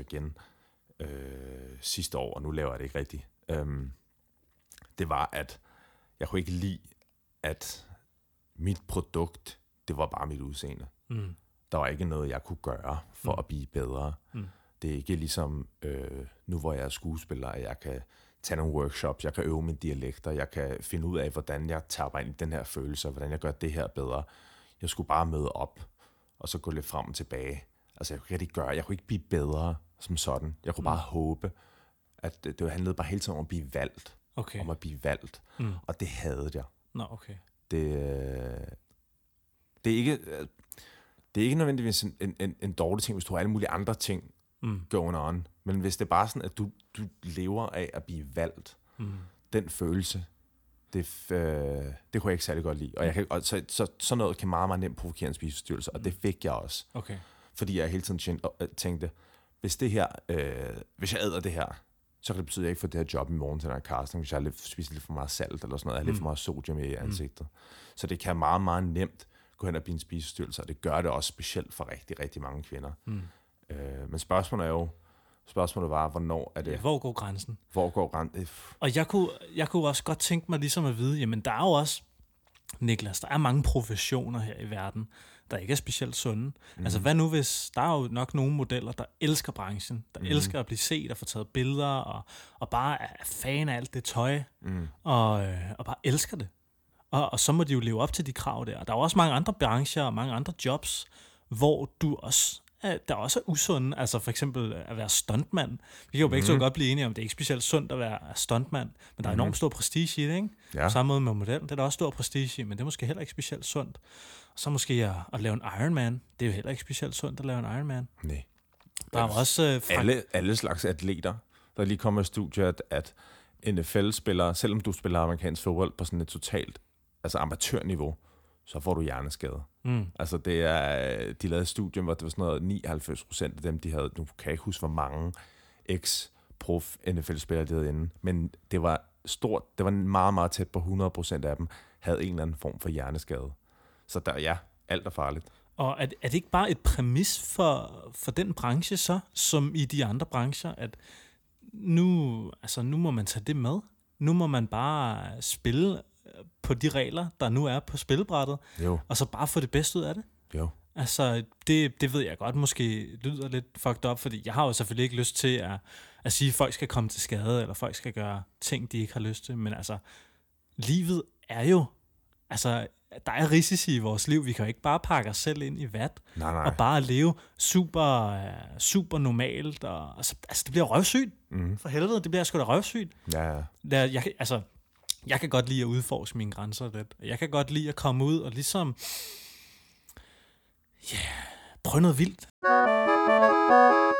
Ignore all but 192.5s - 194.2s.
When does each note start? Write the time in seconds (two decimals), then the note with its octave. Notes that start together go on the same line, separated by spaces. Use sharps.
192.64 B3 F#4 C#5
192.84 A3 D5
193.06 E4 G#4
193.27 A3 D5
193.42 C#5
193.48 E4 G#4
193.69 B3 C#5
193.89 E4 G#4